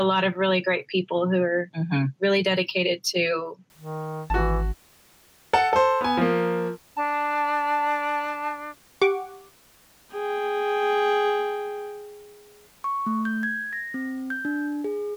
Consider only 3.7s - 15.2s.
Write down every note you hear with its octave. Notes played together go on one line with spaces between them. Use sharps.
D#3
G#1 E3 F#4 A5
A4 F#5 A5
A4 C5
B3 G#5
F3 A#3
D4 A5
G4 F#5 C#6 D6
G#4 G5
C#6
A3
G6
G#6
A#6
C4
G6
D4
G#4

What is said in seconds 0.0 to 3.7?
a lot of really great people who are uh-huh. really dedicated to